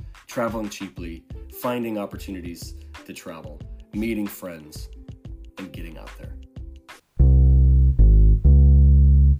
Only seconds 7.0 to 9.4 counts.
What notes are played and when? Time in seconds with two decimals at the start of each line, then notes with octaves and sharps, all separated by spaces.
7.19 C2
7.99 G#1
8.44 C#2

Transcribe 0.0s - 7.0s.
traveling cheaply, finding opportunities to travel, meeting friends, and getting out there.